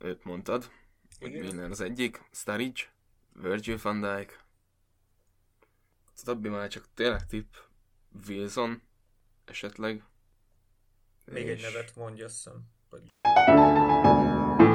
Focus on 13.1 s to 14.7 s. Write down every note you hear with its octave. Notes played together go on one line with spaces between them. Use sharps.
G#5
F#5
D2 D3 E5
A5
G#5
A5
G#5
E1 D2 D3 G#5
A2 E3